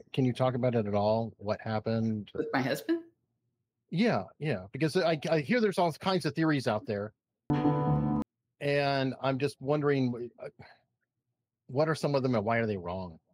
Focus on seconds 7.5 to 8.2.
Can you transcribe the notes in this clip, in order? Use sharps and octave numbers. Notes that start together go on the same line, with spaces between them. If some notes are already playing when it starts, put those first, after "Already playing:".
Already playing: D3 B3
D3
D2